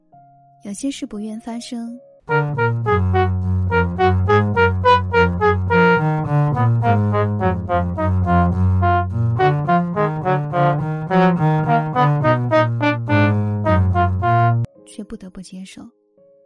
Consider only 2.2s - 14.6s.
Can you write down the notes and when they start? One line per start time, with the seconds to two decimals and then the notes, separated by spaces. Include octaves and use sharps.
2.29 D3 A#4
2.57 A#2 A#4
2.86 F#2 G#4
3.14 F#4
3.43 F#2
3.71 F2 A#4
3.99 F#2 F#4
4.28 G#2 G#4
4.56 F#2 A#4
4.85 F#2 B4
5.13 F2 A#4
5.41 F#2 G#4
5.70 F3 A#4
5.98 D#3
6.27 D3
6.55 A#2 B3
6.83 G#2 A#3
7.13 G#3
7.40 F2 F#3
7.69 F2 F3
7.98 F#2 D#4
8.26 F2 F4
8.55 F#2
8.82 F4
9.11 A#2
9.39 D3 F#4
9.68 F3 F4
9.96 D#3 G#3
10.24 D3 F#3
10.53 D3 F3
10.82 D#3
11.10 F3 F#3
11.39 D#3
11.66 D#3 A#3
11.95 D3 B3
12.23 B2 D#4
12.52 A#2 D#4
12.81 D4
13.09 G#2 D4
13.66 F#2 D#4
13.94 F#2 F4
14.22 A#2 F4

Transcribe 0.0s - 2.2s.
有些事不愿发生，